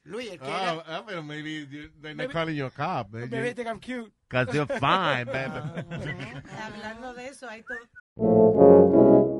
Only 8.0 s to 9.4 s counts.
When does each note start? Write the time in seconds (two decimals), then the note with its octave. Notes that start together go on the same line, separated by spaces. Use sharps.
8.17 A#1 A2 F3 A3
8.54 F#2 C#3 F3 G#3
8.90 C2 B2 G#3 C#4 E4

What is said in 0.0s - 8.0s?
Luis, Ah, era- ah, pero maybe they're not Maybe- calling you a cop. Maybe they think I'm cute. Because you're fine, baby. Hablando de eso, hay todo...